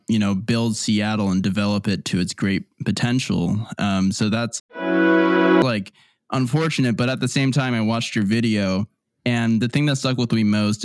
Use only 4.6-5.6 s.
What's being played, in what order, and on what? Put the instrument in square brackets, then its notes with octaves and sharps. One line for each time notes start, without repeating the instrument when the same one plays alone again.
[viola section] F#3 C#4 E4 B4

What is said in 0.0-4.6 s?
you know build Seattle and develop it to its great potential. Um, so that's